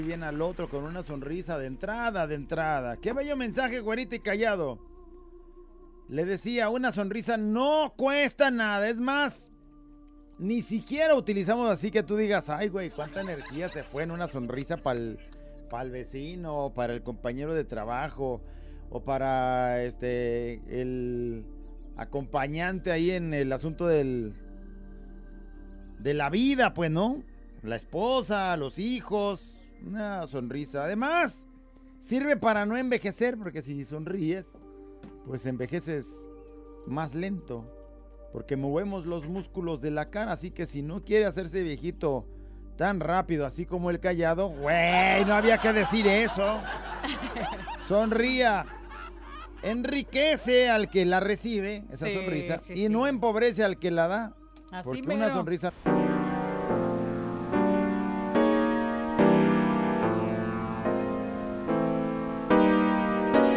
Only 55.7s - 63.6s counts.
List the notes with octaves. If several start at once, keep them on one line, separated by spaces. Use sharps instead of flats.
D#3 F#3 B3 D4 G4
A#2 F3 A3 C4 F4
G3 A#3 D4 F#4
A#3 D#4 G#4 C#5
E3 G3 A#3 D4 G4
A2 F3 A3
G#3 C4 F4 A#4 D#5
E3 A3 C4
G3 A#3 D#4 G4 B4
A#3 C#4 F#4 B4 D#5